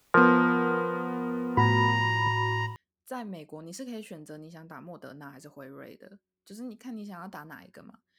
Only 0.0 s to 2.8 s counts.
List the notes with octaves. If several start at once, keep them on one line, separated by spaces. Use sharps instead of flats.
F3 B3 A#4
A2 F#4 A#5 B5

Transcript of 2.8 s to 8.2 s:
在美国你是可以选择你想打莫德纳还是辉瑞的，就是你看你想要打哪一个嘛。